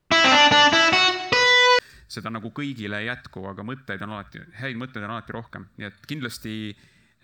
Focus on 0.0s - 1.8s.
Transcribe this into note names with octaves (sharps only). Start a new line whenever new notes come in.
E4
C4
D4
D4
E4
F#4
B4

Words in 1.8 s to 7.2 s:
seda nagu kõigile ei jätku, aga mõtteid on alati, häid mõtteid on alati rohkem, nii et kindlasti